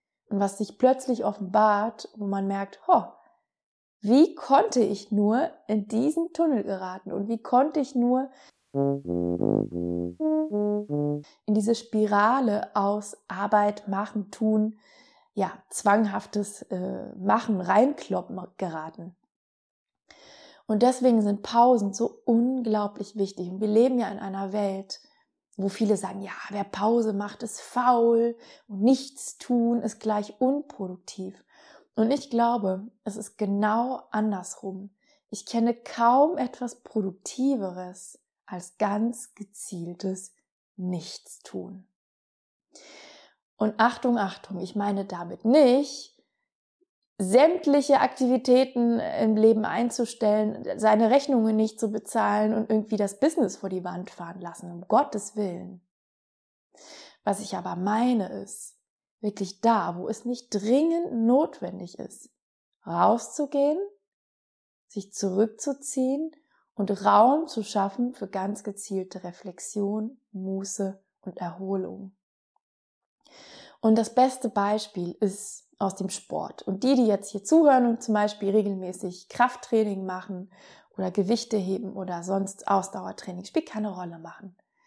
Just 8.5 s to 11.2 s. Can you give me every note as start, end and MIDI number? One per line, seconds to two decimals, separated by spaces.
8.74 8.94 49
9.05 9.37 41
9.39 9.60 32
9.71 10.07 41
10.21 10.44 63
10.51 10.79 56
10.89 11.16 50